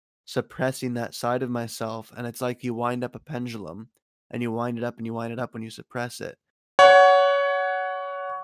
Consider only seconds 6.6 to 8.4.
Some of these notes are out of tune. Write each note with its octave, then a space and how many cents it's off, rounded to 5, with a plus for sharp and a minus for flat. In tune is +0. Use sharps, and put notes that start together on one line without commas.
C#5 +20 F#5 +5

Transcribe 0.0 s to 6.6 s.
suppressing that side of myself, and it's like you wind up a pendulum, and you wind it up and you wind it up when you suppress it,